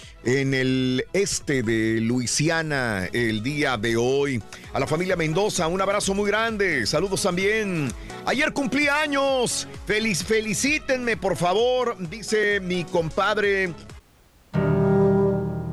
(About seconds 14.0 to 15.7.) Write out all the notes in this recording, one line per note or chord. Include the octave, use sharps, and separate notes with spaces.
E1 D#3 G3